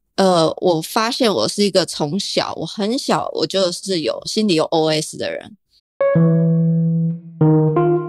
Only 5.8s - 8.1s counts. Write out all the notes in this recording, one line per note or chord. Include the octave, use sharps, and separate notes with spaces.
C#5
E3
D#3
F4